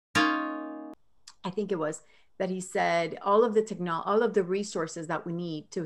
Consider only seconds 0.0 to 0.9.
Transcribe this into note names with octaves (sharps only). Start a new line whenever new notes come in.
A#3 C#4 D#4 F4 C#5 F5